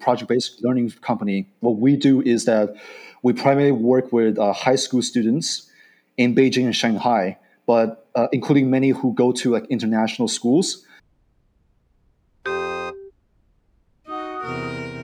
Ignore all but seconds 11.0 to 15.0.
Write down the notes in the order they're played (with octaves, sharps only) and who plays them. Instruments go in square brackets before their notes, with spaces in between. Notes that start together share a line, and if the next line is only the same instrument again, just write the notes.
[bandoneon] F2 C5 D#6 [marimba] G4
[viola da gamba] D#4 [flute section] F#4 D#6
[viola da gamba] E2 C3 A#4